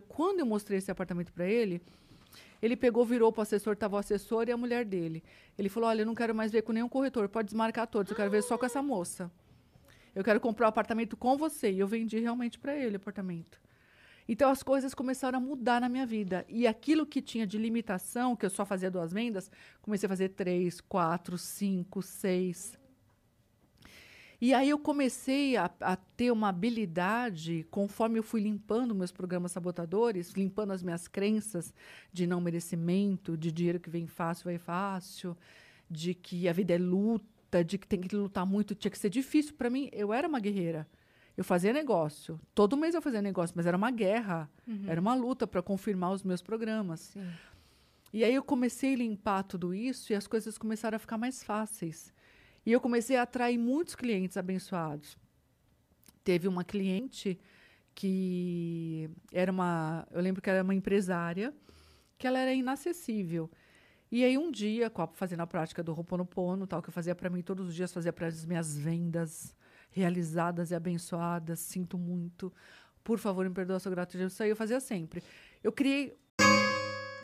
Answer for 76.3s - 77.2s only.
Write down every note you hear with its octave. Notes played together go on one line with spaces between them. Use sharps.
G#2 C5 C#5 C6 D#6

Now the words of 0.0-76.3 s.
Quando eu mostrei esse apartamento para ele, ele pegou, virou para o assessor, estava o assessor e a mulher dele. Ele falou: Olha, eu não quero mais ver com nenhum corretor, pode desmarcar todos, eu quero ver só com essa moça. Eu quero comprar o apartamento com você. E eu vendi realmente para ele o apartamento. Então as coisas começaram a mudar na minha vida. E aquilo que tinha de limitação, que eu só fazia duas vendas, comecei a fazer três, quatro, cinco, seis. E aí eu comecei a, a ter uma habilidade, conforme eu fui limpando meus programas sabotadores, limpando as minhas crenças de não merecimento, de dinheiro que vem fácil, vai fácil, de que a vida é luta, de que tem que lutar muito, tinha que ser difícil para mim. Eu era uma guerreira. Eu fazia negócio. Todo mês eu fazia negócio, mas era uma guerra. Era uma luta para confirmar os meus programas. Sim. E aí eu comecei a limpar tudo isso e as coisas começaram a ficar mais fáceis. E eu comecei a atrair muitos clientes abençoados. Teve uma cliente que era uma, eu lembro que era uma empresária, que ela era inacessível. E aí um dia, fazendo a prática do Ho'oponopono, tal que eu fazia para mim todos os dias, fazia para as minhas vendas realizadas e abençoadas, sinto muito. Por favor, me perdoa, sou grata. Isso aí eu fazia sempre. Eu criei,